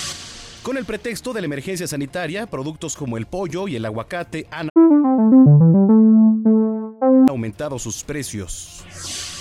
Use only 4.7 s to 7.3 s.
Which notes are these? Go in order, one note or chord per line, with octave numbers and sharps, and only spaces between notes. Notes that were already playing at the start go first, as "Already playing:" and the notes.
E4
D4
C4
A3
C4
D3
E3
G3
A3
A3
C4